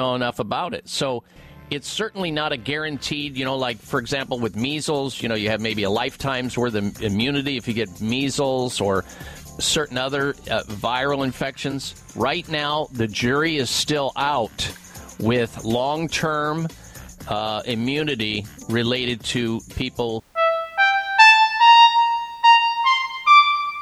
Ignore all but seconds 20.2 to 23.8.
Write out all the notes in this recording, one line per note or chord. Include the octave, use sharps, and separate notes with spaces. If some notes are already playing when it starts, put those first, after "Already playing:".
E5
G5
A5
A#5
A#5
C6
D6